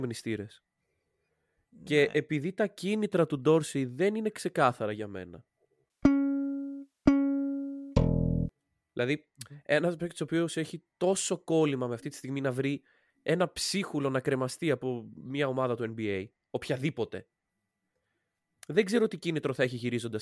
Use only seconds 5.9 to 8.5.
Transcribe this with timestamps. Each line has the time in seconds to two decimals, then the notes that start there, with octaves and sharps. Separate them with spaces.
6.05 C#4
7.07 C#4
7.96 E1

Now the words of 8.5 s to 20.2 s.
Δηλαδή, ένας παίκτης ο οποίος έχει τόσο κόλλημα με αυτή τη στιγμή να βρει ένα ψίχουλο να κρεμαστεί από μια ομάδα του NBA, οποιαδήποτε. Δεν ξέρω τι κίνητρο θα έχει γυρίζοντας